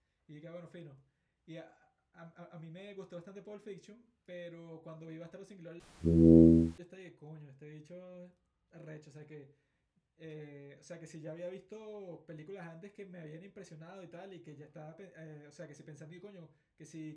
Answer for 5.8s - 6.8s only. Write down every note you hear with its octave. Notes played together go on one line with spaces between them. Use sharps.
E2